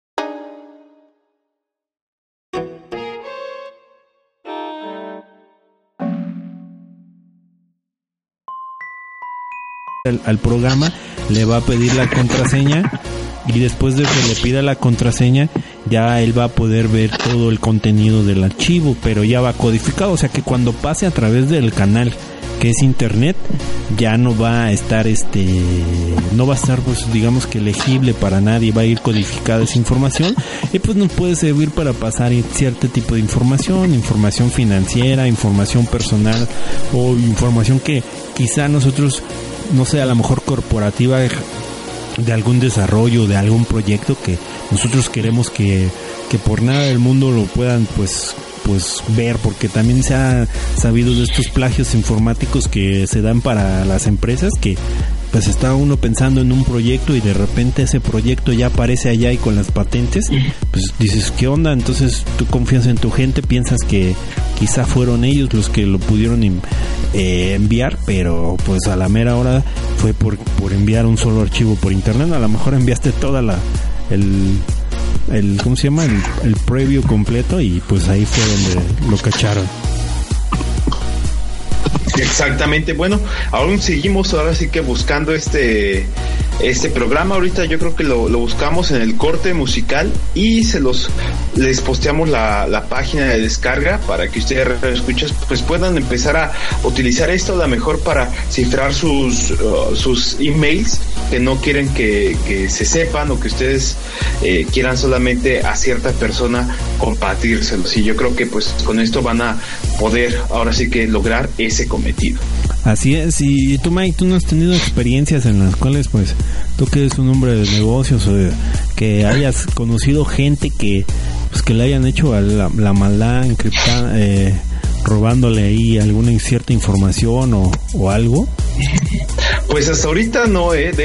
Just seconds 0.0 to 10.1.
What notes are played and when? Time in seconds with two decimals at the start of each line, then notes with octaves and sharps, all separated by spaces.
0.18 D4 D#4 G#4
2.54 E3 B3 F#4
2.92 A#2 G#4 A#4
3.23 C5 C#5
4.45 D#4 F4 G4 A4
4.80 G3 A3 E4
6.00 F3 F#3 A3 A#3 C4
8.48 C6
8.81 B6
9.22 B5
9.52 D#7
9.88 C6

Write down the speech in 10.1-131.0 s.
al, al programa le va a pedir la contraseña y después de que le pida la contraseña ya él va a poder ver todo el contenido del archivo pero ya va codificado o sea que cuando pase a través del canal que es internet ya no va a estar este no va a estar pues digamos que legible para nadie va a ir codificada esa información y pues nos puede servir para pasar cierto tipo de información información financiera información personal o información que quizá nosotros no sé a lo mejor corporativa de algún desarrollo, de algún proyecto que nosotros queremos que, que por nada del mundo lo puedan pues pues ver porque también se ha sabido de estos plagios informáticos que se dan para las empresas que pues está uno pensando en un proyecto y de repente ese proyecto ya aparece allá y con las patentes pues dices qué onda entonces tú confías en tu gente piensas que quizá fueron ellos los que lo pudieron eh, enviar pero pues a la mera hora fue por, por enviar un solo archivo por internet. A lo mejor enviaste toda la el el ¿cómo se llama? El, el previo completo y pues ahí fue donde lo cacharon. Exactamente, bueno, aún seguimos ahora sí que buscando este este programa. Ahorita yo creo que lo, lo buscamos en el corte musical y se los les posteamos la, la página de descarga para que ustedes escuchas pues puedan empezar a utilizar esto a lo mejor para cifrar sus uh, sus emails que no quieren que, que se sepan o que ustedes eh, quieran solamente a cierta persona compartírselos. Y yo creo que pues con esto van a poder ahora sí que lograr ese cometido. Así es, y tú Mike, tú no has tenido experiencias en las cuales pues tú que eres un hombre de negocios o de- que hayas conocido gente que pues que le hayan hecho la, la maldad encriptada, eh, robándole ahí alguna cierta información o, o algo. Pues hasta ahorita no, ¿eh? de